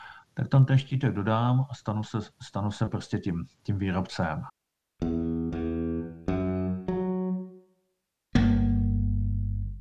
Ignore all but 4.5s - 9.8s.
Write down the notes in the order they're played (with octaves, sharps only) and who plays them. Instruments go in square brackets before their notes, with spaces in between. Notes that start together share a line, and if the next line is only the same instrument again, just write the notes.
[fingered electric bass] E2
E2
F#2
F#3
[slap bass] G1 A#3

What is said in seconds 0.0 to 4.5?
tak tam ten štítek dodám a stanu se, stanu se prostě tím, tím výrobcem.